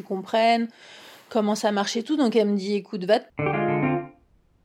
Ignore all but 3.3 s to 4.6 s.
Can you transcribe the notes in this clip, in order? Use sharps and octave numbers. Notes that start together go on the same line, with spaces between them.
D3
G4
G#3 F4
D3
C4 F4